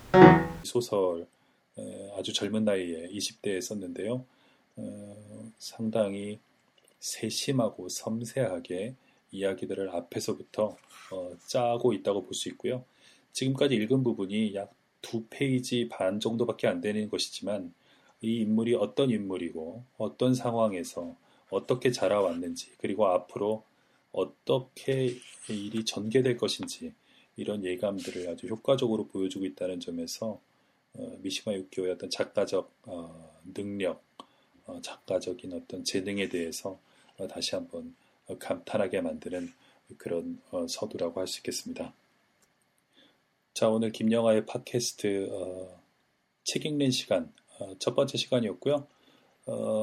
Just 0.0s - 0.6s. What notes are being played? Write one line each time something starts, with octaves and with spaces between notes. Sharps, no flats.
F#3
E2 E3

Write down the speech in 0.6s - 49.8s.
소설 아주 젊은 나이에 20대에 썼는데요. 상당히 세심하고 섬세하게 이야기들을 앞에서부터 어, 짜고 있다고 볼수 있고요. 지금까지 읽은 부분이 약두 페이지 반 정도밖에 안 되는 것이지만 이 인물이 어떤 인물이고 어떤 상황에서 어떻게 자라왔는지 그리고 앞으로 어떻게 일이 전개될 것인지 이런 예감들을 아주 효과적으로 보여주고 있다는 점에서 어, 미시마 유키오의 어떤 작가적 어, 능력, 어, 작가적인 어떤 재능에 대해서 어, 다시 한번 감탄하게 만드는 그런 어, 서두라고 할수 있겠습니다. 자, 오늘 김영하의 팟캐스트 어, 책 읽는 시간 어, 첫 번째 시간이었고요.